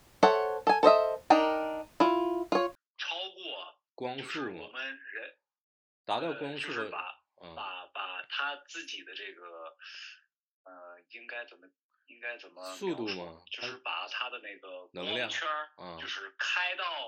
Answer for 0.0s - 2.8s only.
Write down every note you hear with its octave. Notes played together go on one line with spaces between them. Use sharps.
A4 C5 C#5 E5 F#5
A4 G#5
A4 C5 D#5 E5
D4 D#4 A#4 G5
E4 F4
F4 C#5